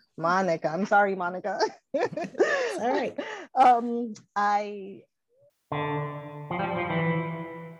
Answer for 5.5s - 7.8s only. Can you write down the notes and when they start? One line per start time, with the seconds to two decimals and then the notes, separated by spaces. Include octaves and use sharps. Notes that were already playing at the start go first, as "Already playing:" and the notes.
5.72 D3
6.51 F3
6.59 G3
6.64 F3
6.77 F3
6.90 E3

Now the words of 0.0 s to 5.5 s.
Monica. I'm sorry, Monica. All right. Um, I